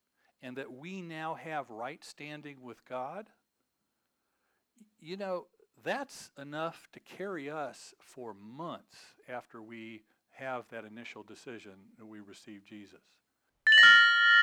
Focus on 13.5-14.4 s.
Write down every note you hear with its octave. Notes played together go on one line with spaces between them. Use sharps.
A6
F#7
A#6
F6